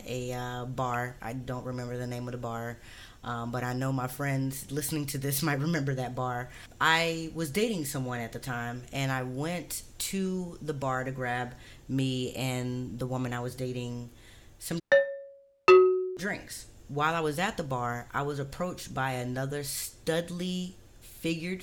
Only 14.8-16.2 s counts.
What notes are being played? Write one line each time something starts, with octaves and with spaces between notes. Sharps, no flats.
C#5
F#4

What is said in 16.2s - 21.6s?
drinks. While I was at the bar, I was approached by another studly figured